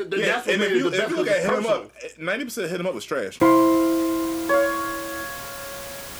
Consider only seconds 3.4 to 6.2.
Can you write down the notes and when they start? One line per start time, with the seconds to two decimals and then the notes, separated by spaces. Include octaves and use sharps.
3.41 E4 C5 F5 C6
4.49 C#5 F5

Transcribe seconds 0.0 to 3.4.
That- Yeah, that's what and made if you, the if best you look at hit him personal. up, ninety percent hit him up was trash.